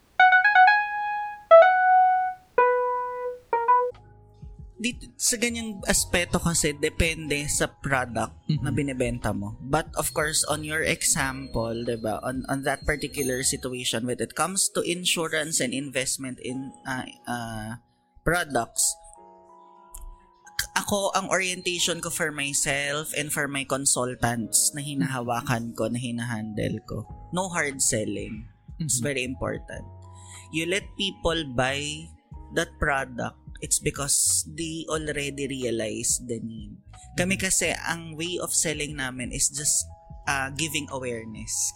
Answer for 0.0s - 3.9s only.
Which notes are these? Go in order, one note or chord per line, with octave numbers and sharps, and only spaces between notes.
F#5
F#5
G#5
F#5
G#5
E5
F#5
B4
A#4
B4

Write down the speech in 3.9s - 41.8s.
Dito, sa ganyang aspeto kasi depende sa product na Mhm. binebenta mo. But of course, on your example, 'di ba, on on that particular situation when it comes to insurance and investment in uh, uh, products, ako ang orientation ko for myself and for my consultants na hinahawakan ko, na hinahandle ko. No hard selling. It's Mhm. very important. You let people buy that product, it's because they already realize the need. Kami kasi, ang way of selling namin is just uh, giving awareness.